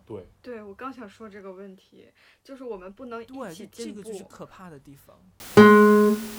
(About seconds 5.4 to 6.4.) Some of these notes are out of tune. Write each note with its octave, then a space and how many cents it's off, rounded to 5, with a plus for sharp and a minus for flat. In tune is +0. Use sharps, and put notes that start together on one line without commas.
G#3 +15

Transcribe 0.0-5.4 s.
对，对我刚想说这个问题，就是我们不能一起这个就是可怕的地方。